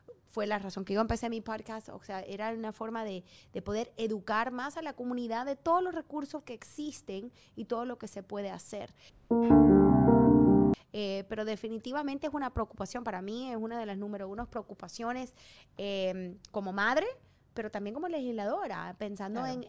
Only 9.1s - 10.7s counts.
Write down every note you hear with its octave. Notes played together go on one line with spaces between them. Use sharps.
A#3
D2
G3
C3
A#3
D2
G3